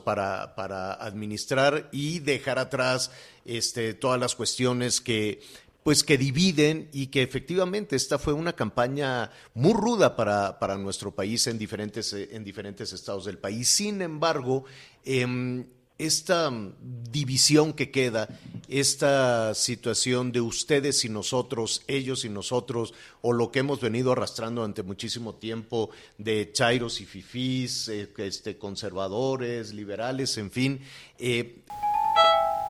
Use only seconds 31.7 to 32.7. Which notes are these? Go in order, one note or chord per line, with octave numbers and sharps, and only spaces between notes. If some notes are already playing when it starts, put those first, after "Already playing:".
Already playing: G#5
G#5
A5
A5
E5 G#5
G5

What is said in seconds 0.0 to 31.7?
para, para administrar y dejar atrás este, todas las cuestiones que, pues que dividen y que efectivamente esta fue una campaña muy ruda para, para nuestro país en diferentes, eh, en diferentes estados del país. Sin embargo, em, esta mm, división que queda, esta situación de ustedes y nosotros, ellos y nosotros, o lo que hemos venido arrastrando durante muchísimo tiempo de chairos y fifís, eh, este, conservadores, liberales, en fin, eh,